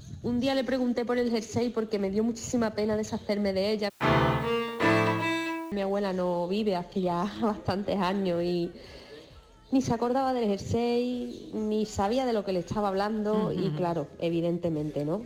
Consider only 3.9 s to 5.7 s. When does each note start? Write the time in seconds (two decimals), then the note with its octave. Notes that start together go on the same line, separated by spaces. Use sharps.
4.01 E1 D2 C3 E3 A3
4.41 A#3
4.80 A2 F3 A3 D4 E4
5.19 E4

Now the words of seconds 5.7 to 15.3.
Mi abuela no vive hace ya bastantes años y ni se acordaba del jersey, ni sabía de lo que le estaba hablando y claro, evidentemente, ¿no?